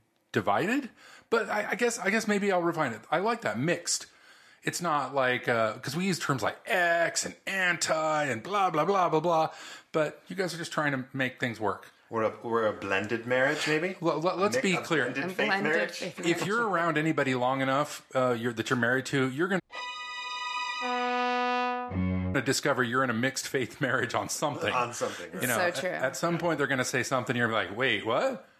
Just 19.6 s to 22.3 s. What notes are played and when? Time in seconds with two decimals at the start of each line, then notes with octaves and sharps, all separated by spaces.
19.72 B5 D#6
20.83 B3
21.90 F#2